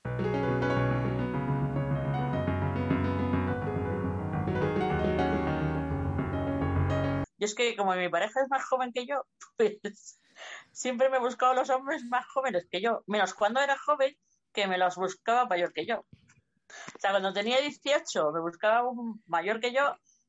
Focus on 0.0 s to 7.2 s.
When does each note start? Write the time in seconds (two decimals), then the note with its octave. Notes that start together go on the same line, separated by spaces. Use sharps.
0.05 B1 B4
0.19 F#3
0.24 G#4
0.34 C#4
0.43 B4
0.48 B2
0.62 C#4 B4
0.70 C#5
0.76 B1 B4
0.90 B1
1.05 F#3
1.19 B3
1.34 C#3
1.48 C#2
1.62 C#2
1.76 C#3 C#5
1.91 C#2 D#5
2.05 C#2
2.14 B3 F#5
2.33 F#2 D#5
2.47 F#2
2.62 C#3
2.76 B3
2.90 F#2
3.04 B3
3.19 B3
3.33 F#2
3.47 G#1 B4
3.62 G#1 G#4
3.76 F#2
3.85 B4
3.90 F#3
4.04 F#2
4.19 D#3
4.33 G#1
4.48 F#3
4.55 B4
4.61 D#3 G#4
4.76 F#3 F#5
4.90 D#2
4.99 D#5
5.04 F#3
5.19 C#4 F#5
5.33 F#3
5.47 D#3
5.61 D#2
5.75 C#4
5.90 F#1
6.04 F#1
6.19 F#2
6.33 C#4 D#5
6.47 C#4
6.61 F#1 C#5
6.76 F#1
6.90 C#4 D#5
7.04 C#4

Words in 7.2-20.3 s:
Yo es que como mi pareja es más joven que yo, pues siempre me he buscado los hombres más jóvenes que yo, menos cuando era joven, que me los buscaba mayor que yo. O sea, cuando tenía 18 me buscaba un mayor que yo,